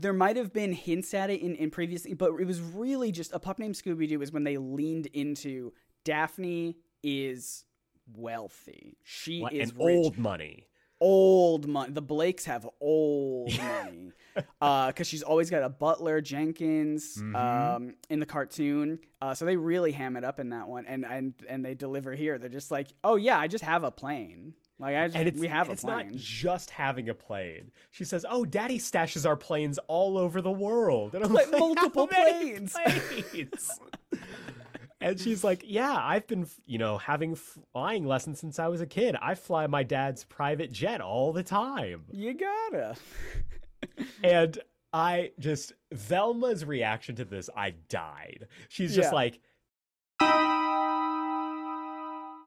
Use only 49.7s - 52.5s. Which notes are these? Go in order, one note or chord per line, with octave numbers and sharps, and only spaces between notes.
D#4 G5 B5 D#6 E6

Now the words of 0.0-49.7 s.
There might have been hints at it in, in previous, but it was really just a pup named Scooby Doo. Was when they leaned into Daphne is wealthy. She What- is rich. old money. Old money. The Blakes have old money because she's always got a butler Jenkins Mm-hmm. um, in the cartoon. Uh, so they really ham it up in that one, and and and they deliver here. They're just like, oh yeah, I just have a plane. Like I just, And it's, we have a it's plane. not just having a plane. She says, "Oh, Daddy stashes our planes all over the world." And I'm Like like, multiple "How many planes." planes?" and she's like, "Yeah, I've been, you know, having flying lessons since I was a kid. I fly my dad's private jet all the time." you gotta. And I just Velma's reaction to this, I died. She's just Yeah. like,